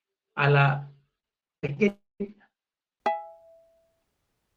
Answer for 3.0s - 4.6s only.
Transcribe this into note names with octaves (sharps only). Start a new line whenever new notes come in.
E5 G#5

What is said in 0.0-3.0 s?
a la